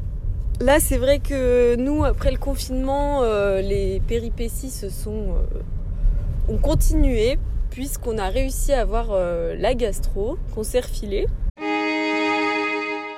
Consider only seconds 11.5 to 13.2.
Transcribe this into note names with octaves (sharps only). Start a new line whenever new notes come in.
D#4 G#4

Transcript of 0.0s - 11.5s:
Là c'est vrai que nous après le confinement euh, les péripéties se sont ont continué puisqu'on a réussi à avoir la gastro qu'on s'est refilé.